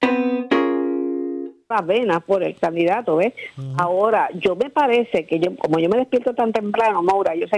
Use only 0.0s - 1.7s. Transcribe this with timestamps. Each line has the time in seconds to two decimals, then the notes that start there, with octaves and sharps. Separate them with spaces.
0.03 B3 C4 B4
0.51 C#4 F4 G#4 A#4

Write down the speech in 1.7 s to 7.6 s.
las venas por el candidato, ¿ves? Ahora, yo me parece que yo, como yo me despierto tan temprano, Maura, yo sé